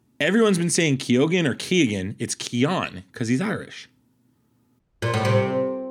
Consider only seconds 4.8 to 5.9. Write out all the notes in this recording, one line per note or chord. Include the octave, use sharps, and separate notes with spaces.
A#2
A2
C3